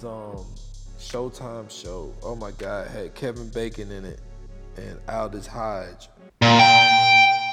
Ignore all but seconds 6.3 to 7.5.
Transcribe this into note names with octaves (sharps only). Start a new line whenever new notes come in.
A#2
G5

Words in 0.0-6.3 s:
um, Showtime show. Oh my God, had Kevin Bacon in it and Aldis Hodge.